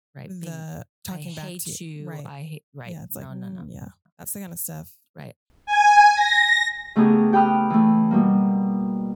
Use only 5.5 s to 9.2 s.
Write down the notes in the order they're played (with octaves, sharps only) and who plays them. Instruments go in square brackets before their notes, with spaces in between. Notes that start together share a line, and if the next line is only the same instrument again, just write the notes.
[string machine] G#5
A#6
[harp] C#3 A3 B3 D#4 G4 G#4
G4 G5 B5 D#6 F6 F#6
E3 A3
B2 G3 A#3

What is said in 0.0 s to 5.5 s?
right. Being, the talking I back hate to you. Right. I hate, right. Yeah. It's like, no, no, no. mm, yeah. That's the kind of stuff Right.